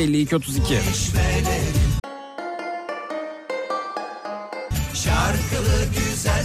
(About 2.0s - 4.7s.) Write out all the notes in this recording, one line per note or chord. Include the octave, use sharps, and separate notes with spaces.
C#4
F4
F4
D5
D#4
C5
G4
G#5
G#3
C5